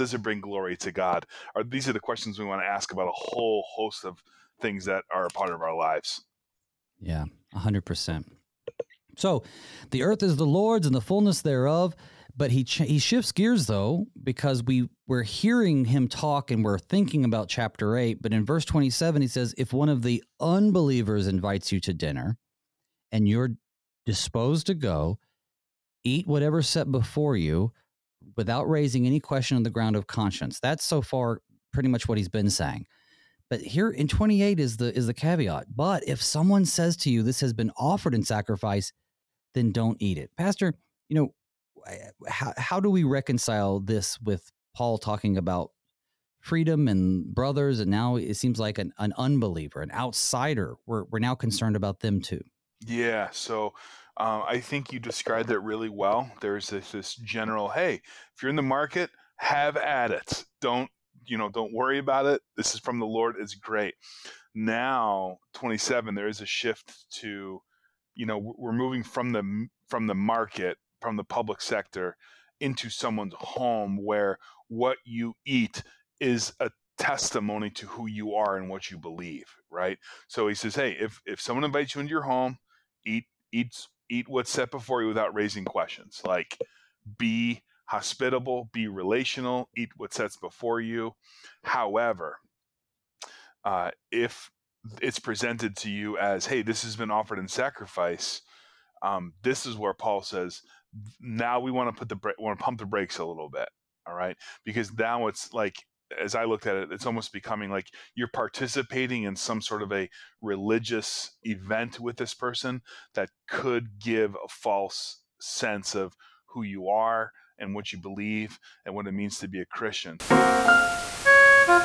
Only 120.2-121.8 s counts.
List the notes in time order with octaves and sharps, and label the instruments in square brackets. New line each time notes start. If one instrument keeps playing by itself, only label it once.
[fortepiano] A#3 C4 F#4
F5 F6
[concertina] C#5
F4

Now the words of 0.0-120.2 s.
Does it bring glory to God? Are these are the questions we want to ask about a whole host of things that are a part of our lives? Yeah, hundred percent. So, the earth is the Lord's and the fullness thereof. But he ch- he shifts gears though because we we're hearing him talk and we're thinking about chapter eight. But in verse twenty seven, he says, "If one of the unbelievers invites you to dinner, and you're disposed to go, eat whatever's set before you without raising any question on the ground of conscience. That's so far pretty much what he's been saying. But here in 28 is the is the caveat. But if someone says to you this has been offered in sacrifice, then don't eat it. Pastor, you know, how, how do we reconcile this with Paul talking about freedom and brothers and now it seems like an, an unbeliever, an outsider. We're we're now concerned about them too. Yeah, so um, I think you described it really well. There's this, this general, hey, if you're in the market, have at it. Don't you know? Don't worry about it. This is from the Lord. It's great. Now, 27, there is a shift to, you know, we're moving from the from the market, from the public sector, into someone's home where what you eat is a testimony to who you are and what you believe, right? So he says, hey, if if someone invites you into your home eat eat eat what's set before you without raising questions. Like be hospitable, be relational, eat what sets before you. However, uh, if it's presented to you as, hey, this has been offered in sacrifice, um, this is where Paul says, now we want to put the want to pump the brakes a little bit. All right, because now it's like as I looked at it, it's almost becoming like you're participating in some sort of a religious event with this person that could give a false sense of who you are and what you believe and what it means to be a Christian.